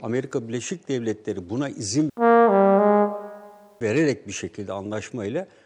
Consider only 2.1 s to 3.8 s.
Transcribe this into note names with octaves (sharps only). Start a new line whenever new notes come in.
A#3
G3
G#3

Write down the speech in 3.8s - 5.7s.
vererek bir şekilde anlaşmayla